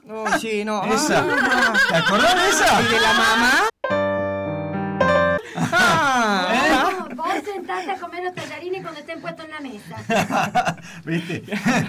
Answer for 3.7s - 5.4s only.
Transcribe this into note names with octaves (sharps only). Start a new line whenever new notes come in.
C5
G2 D5
G2
D#3
G3
F2 C5
D5
C5